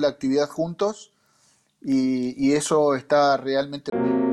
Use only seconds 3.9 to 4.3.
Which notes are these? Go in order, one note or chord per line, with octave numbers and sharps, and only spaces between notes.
C3 F#3 A#3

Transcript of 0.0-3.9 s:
la actividad juntos y, eso está realmente